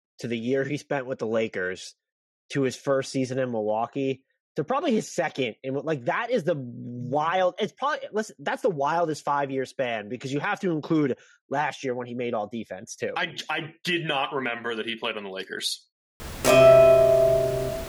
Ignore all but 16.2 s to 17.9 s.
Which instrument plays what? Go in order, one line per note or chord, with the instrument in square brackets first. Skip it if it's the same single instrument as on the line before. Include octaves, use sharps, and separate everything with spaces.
[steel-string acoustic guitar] F#2 C3 D#5 E5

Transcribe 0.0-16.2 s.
to the year he spent with the Lakers to his first season in Milwaukee to probably his second. And like that is the wild it's probably listen that's the wildest five year span because you have to include last year when he made all defense too. I i did not remember that he played on the lakers.